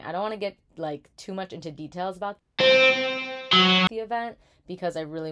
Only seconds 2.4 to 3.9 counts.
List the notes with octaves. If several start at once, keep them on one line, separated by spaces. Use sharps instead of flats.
C4
F#3